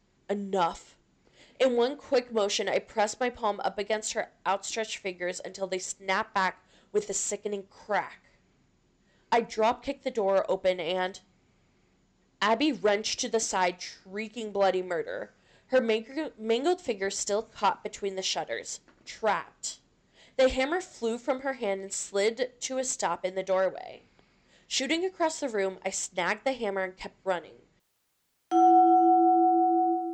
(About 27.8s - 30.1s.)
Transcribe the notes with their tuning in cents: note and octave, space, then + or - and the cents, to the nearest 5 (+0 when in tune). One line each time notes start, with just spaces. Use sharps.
E4 +35 F#5 +0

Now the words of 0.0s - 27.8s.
enough. In one quick motion, I pressed my palm up against her outstretched fingers until they snapped back with a sickening crack. I drop kicked the door open and. Abby wrenched to the side, shrieking bloody murder. Her mangled fingers still caught between the shutters. Trapped. The hammer flew from her hand and slid to a stop in the doorway. Shooting across the room, I snagged the hammer and kept running,